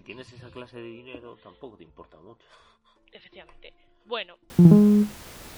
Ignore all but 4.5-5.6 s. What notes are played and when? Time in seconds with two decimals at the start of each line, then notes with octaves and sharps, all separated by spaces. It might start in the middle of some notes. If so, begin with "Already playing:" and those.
4.59 F3
4.65 E3
4.71 G#3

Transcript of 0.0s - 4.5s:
tienes esa clase de dinero, tampoco te importa mucho. efectivamente. Bueno,